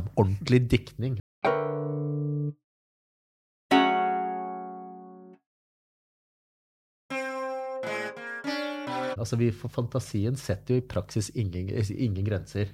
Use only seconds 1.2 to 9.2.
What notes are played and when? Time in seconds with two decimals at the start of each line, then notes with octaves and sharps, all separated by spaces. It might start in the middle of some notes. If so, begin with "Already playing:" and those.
1.45 D3 A#4 B4 C#5 E5 G5
3.71 F#3 A3 C#4 F#4 G#4 F#5
7.10 C4
7.83 A2 G#3
8.17 A#3
8.44 C#4 D4
8.87 B2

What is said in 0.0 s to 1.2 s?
om. Ordentlig diktning.